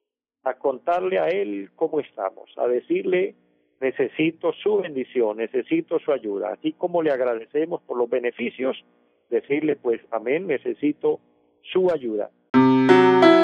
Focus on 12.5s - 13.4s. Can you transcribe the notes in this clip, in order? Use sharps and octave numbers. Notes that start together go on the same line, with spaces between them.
C3
F#3
E4